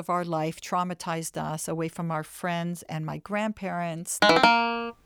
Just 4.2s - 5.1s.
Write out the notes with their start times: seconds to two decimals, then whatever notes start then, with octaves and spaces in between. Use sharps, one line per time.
4.22 G#3
4.29 E3
4.36 C4
4.43 A#3